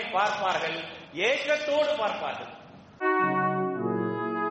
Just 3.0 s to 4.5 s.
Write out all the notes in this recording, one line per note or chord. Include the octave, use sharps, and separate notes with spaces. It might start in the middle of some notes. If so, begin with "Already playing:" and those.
Already playing: D#4 F#4
C#3 F#3
A#2 F#3 E4 G#4